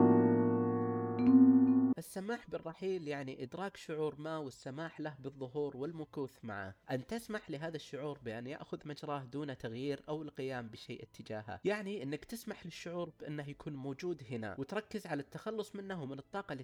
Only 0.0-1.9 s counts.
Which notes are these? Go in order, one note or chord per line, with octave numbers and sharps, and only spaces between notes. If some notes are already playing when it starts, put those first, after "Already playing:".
Already playing: A2 F3 A#3 B3 D4 F#4
B3
C4
C4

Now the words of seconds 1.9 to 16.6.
السماح بالرحيل يعني إدراك شعور ما والسماح له بالظهور والمكوث معه. أن تسمح لهذا الشعور بأن يأخذ مجراه دون تغيير أو القيام بشيء اتجاهه. يعني أنك تسمح للشعور بأنه يكون موجود هنا وتركز على التخلص منه ومن الطاقة اللي